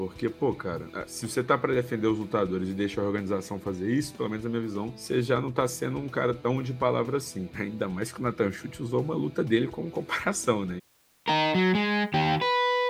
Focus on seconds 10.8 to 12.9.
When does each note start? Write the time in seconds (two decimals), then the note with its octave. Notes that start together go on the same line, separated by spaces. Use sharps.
11.28 D#4 A#4
11.55 F#3
11.75 G#3
12.14 D#3 G4
12.41 B4